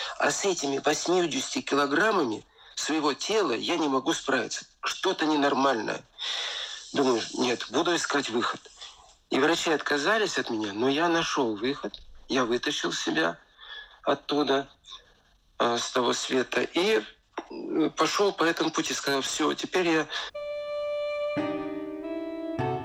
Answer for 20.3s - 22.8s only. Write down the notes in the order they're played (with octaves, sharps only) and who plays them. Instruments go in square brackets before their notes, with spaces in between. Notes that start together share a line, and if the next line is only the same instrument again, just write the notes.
[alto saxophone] D5
[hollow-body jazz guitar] D4 D#4 G4
[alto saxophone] E4
[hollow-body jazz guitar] C3 A4 [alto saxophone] F#4